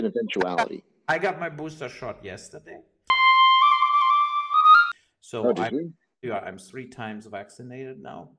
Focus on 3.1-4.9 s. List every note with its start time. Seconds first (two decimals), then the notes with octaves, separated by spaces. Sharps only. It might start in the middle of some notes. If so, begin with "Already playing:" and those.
Already playing: C6
3.62 D6
3.72 C6
3.82 D6
3.92 D6
4.01 C6
4.10 D6
4.54 D#6
4.64 D#6
4.75 F6